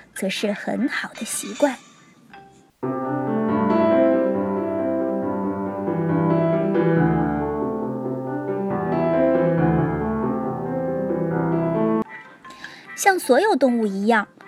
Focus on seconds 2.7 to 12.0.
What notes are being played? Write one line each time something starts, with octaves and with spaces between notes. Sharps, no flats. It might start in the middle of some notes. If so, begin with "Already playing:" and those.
C3
D4
A3
G2
E4
C4
G3
G2
E4
C4
G3
G2
G2
G3
E3
G2
E4
G3
E3
D2
D4
A3
C3
C3
C3
D4
G3
E2
E4
C4
E3
D2
D2
A3
C3
E2
C4
G3
E3
C2
E4
A3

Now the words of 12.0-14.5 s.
像所有动物一样，